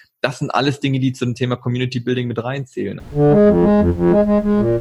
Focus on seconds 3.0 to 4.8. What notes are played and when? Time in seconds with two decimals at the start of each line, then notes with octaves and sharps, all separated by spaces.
3.14 D3
3.31 G#3
3.46 F2
3.62 G#3
3.78 F2
3.94 F2
4.10 G#3
4.25 G#3
4.42 G#3
4.57 A#2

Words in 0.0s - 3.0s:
Das sind alles Dinge, die zum Thema Community Building mit reinzählen.